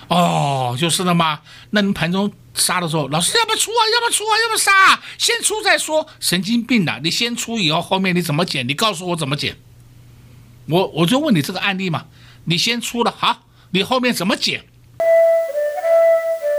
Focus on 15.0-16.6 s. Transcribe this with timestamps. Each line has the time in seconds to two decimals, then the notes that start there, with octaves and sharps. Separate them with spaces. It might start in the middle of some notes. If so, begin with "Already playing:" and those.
Already playing: E5
15.48 C#5
15.53 D5
15.76 F#5
15.82 E5
16.42 D5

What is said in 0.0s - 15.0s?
哦，就是了嘛？那你盘中杀的时候，老师要不要出啊？要不要出啊？要不要杀啊？先出再说，神经病的！你先出以后，后面你怎么减？你告诉我怎么减？我我就问你这个案例嘛，你先出了，好，你后面怎么减？